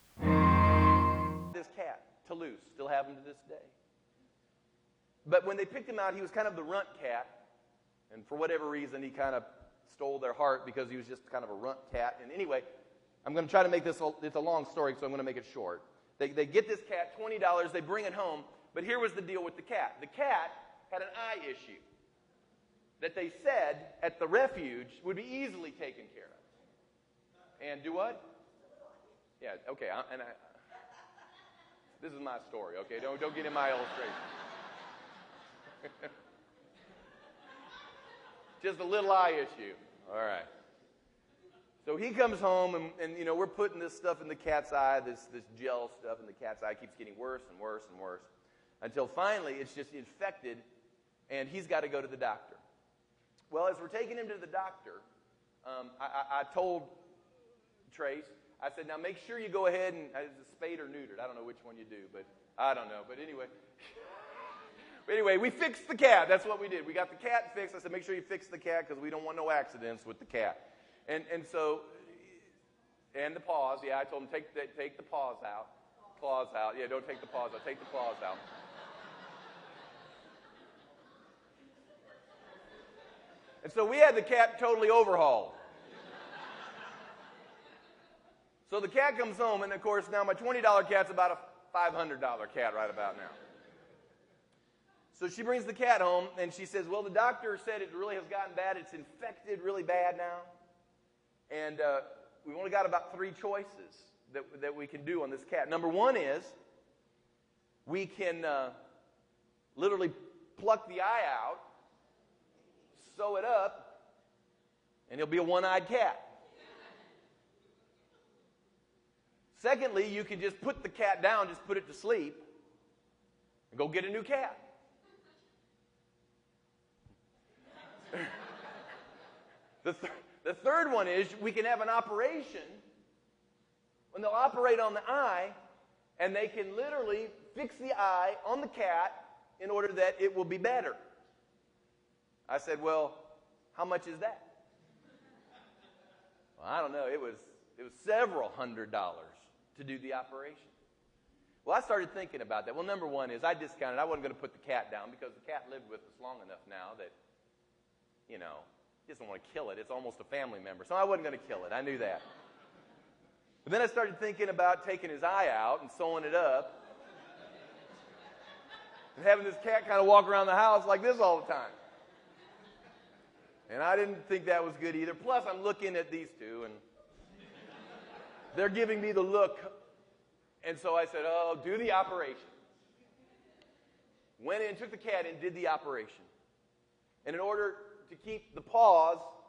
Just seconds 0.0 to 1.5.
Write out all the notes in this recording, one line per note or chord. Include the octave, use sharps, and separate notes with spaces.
F2 G#2 D#3 C5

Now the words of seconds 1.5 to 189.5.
this cat, Toulouse. Still have him to this day. But when they picked him out, he was kind of the runt cat. And for whatever reason, he kind of stole their heart because he was just kind of a runt cat. And anyway, I'm going to try to make this, it's a long story, so I'm going to make it short. They, they get this cat, $20, they bring it home. But here was the deal with the cat the cat had an eye issue that they said at the refuge would be easily taken care of. And do what? Yeah, okay. I, and I, this is my story, okay? Don't, don't get in my illustration. Just a little eye issue. All right. So he comes home, and, and, you know, we're putting this stuff in the cat's eye, this, this gel stuff in the cat's eye keeps getting worse and worse and worse until finally it's just infected, and he's got to go to the doctor. Well, as we're taking him to the doctor, um, I, I, I, told Trace, I said, now make sure you go ahead and, is it spayed or neutered? I don't know which one you do, but I don't know. But anyway. but anyway, we fixed the cat. That's what we did. We got the cat fixed. I said, make sure you fix the cat because we don't want no accidents with the cat. And, and so, and the paws. Yeah, I told him, take the, take the paws out. Claws out. Yeah, don't take the paws out. Take the claws out. And so we had the cat totally overhauled. So the cat comes home, and of course, now my $20 cat's about a $500 cat right about now. So she brings the cat home, and she says, Well, the doctor said it really has gotten bad. It's infected really bad now. And uh, we've only got about three choices that, that we can do on this cat. Number one is We can uh, literally pluck the eye out, sew it up, and he'll be a one eyed cat. Secondly, you can just put the cat down, just put it to sleep, and go get a new cat. the, th- the third one is we can have an operation when they'll operate on the eye and they can literally fix the eye on the cat in order that it will be better. I said, Well, how much is that? Well, I don't know. It was, it was several hundred dollars to do the operation. Well, I started thinking about that. Well, number one is I discounted. I wasn't going to put the cat down because the cat lived with us long enough now that, you know, he doesn't want to kill it. It's almost a family member. So I wasn't going to kill it. I knew that. But then I started thinking about taking his eye out and sewing it up and having this cat kind of walk around the house like this all the time. And I didn't think that was good either. Plus, I'm looking at these two, and they're giving me the look. And so I said, Oh, do the operation. Went in, took the cat and did the operation. And in order to keep the paws